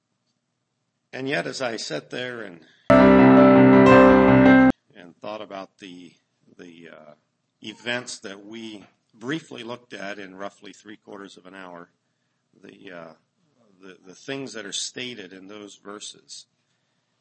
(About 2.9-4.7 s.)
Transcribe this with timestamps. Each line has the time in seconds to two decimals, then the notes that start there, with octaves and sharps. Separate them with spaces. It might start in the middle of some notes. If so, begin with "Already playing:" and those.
Already playing: C2 C3 G3 D4 D5 E5
3.00 G3
3.19 C2
3.37 D4
3.56 C3
3.73 G3
3.86 C5
3.91 C2 D5
4.09 D4
4.28 C3
4.46 C4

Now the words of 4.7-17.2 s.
and thought about the the uh, events that we briefly looked at in roughly three quarters of an hour, the, uh, the, the things that are stated in those verses.